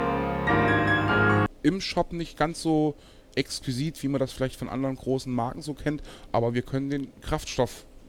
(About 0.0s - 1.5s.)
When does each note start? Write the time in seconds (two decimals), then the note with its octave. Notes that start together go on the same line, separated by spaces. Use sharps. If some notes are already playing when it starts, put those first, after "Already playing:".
Already playing: C#2 C#3 F3 A#3 F4 C6
0.47 G#1 G2 D#3 A#3 F4 A#6
0.68 G#6
0.87 G#6
1.08 G#1 G#2 F3 G#3 F6
1.29 C#6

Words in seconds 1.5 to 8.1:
im Shop nicht ganz so exquisit, wie man das vielleicht von anderen großen Marken so kennt. Aber wir können den Kraftstoff